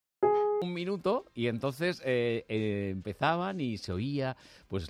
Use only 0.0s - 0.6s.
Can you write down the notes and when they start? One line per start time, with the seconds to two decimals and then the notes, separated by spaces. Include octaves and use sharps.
0.23 G#4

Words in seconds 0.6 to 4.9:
un minuto y entonces eh, eh, empezaban y se oía pues